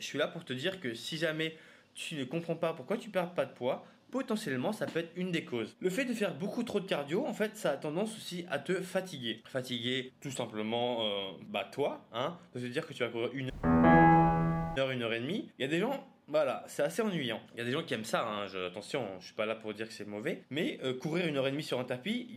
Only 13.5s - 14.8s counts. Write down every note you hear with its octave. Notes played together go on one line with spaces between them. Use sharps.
E2
E3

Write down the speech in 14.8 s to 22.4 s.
heure, une heure et demie. Il y a des gens voilà, c'est assez ennuyant. Il y a des gens qui aiment ça, hein, attention, je suis pas là pour dire que c'est mauvais, mais euh, courir une heure et demie sur un tapis, il